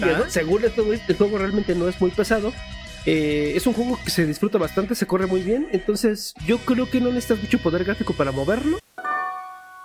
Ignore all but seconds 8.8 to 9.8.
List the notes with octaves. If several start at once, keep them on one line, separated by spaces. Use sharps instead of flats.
F#5
D5
C#6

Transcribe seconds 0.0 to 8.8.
güeyes, ¿no? según estos güeyes, el juego realmente no es muy pesado. Eh, es un juego que se disfruta bastante, se corre muy bien. Entonces, yo creo que no necesitas mucho poder gráfico para moverlo.